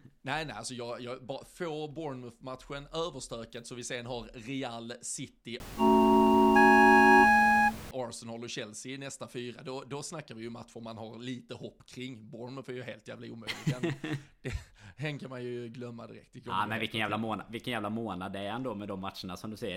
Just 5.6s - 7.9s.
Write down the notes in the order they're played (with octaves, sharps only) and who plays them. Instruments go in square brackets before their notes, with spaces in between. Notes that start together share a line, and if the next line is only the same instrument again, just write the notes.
[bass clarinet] A3 [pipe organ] C#4 F#4 A#5
[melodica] G#5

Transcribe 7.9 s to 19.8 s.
Arsenal och Chelsea i nästa fyra Då, då snackar vi ju matcher man har lite hopp kring. Bournemouth är ju helt jävla omöjlig Den kan man ju glömma direkt Ja men vilken jävla månad, vilken jävla månad det är ändå med de matcherna som du säger.